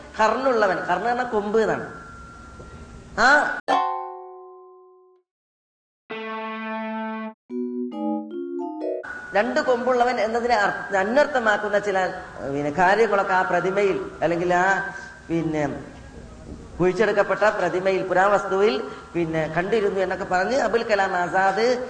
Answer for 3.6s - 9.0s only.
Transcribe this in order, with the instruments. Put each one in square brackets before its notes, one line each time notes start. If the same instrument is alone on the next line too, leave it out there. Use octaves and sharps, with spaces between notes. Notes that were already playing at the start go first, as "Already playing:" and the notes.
[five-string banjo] F#4 C5 F5 G5 A5
[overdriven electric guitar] A3
[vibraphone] B3 F#4
A3 D#4 B4 D5 G#5
C#4 F4
D#4 F5 A5
F#4 A#4 B4 C#5 D#5 E5